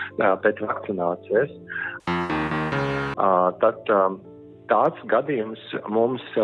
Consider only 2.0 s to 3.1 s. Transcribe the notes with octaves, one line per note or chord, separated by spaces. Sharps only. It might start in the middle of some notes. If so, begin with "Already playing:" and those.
F2 F3
D#2 D#3
D#2 D#3
C#2 C#3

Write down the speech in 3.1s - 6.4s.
tad tāds gadījums mums